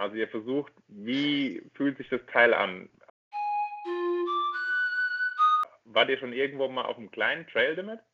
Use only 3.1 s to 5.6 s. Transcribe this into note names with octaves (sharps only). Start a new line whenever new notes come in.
G#5
F4
D6
F#6
D#6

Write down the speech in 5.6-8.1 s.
Wart ihr schon irgendwo mal auf einem kleinen Trail damit?